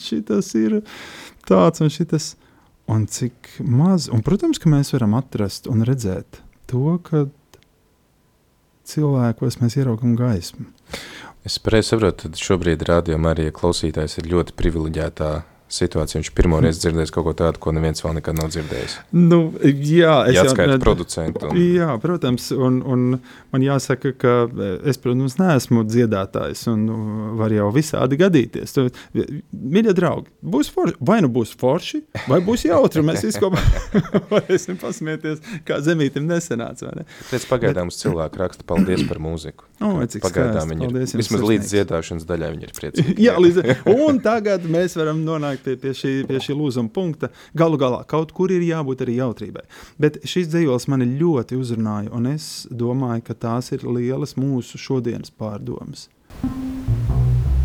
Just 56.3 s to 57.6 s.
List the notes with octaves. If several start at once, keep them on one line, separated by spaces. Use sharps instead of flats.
C4
A#1
B1
C2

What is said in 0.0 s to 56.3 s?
šitas ir tāds un šitas. Un cik maz, un protams, ka mēs varam atrast un redzēt to, ka cilvēkos mēs ieraugam gaismu. Es pareizi saprotu, ka šobrīd rādījumā arī klausītājs ir ļoti privileģētā situācija. Viņš pirmo reizi dzirdējis kaut ko tādu, ko neviens vēl nekad nav dzirdējis. Nu, jā, es jau producentu. Un... Jā, protams, un, un man jāsaka, ka es, protams, neesmu dziedātājs un var jau visādi gadīties. Mīļie draugi, būs forši, vai nu būs forši, vai būs jautri, mēs visi kopā varēsim pasmieties, kā zemītim nesenāca. Ne? Pēc pagaidām uz cilvēku raksta paldies par mūziku. O, pagaidām viņi ir, vismaz līdz dziedāšanas daļai viņi ir priecīgi. jā, līdz, un tagad mēs varam nonākt nonāk pie, pie, šī, pie šī lūzuma punkta. Galu galā kaut kur ir jābūt arī jautrībai. Bet šis dzīslis mani ļoti uzrunāja, un es domāju, ka tās ir lielas mūsu šodienas pārdomas.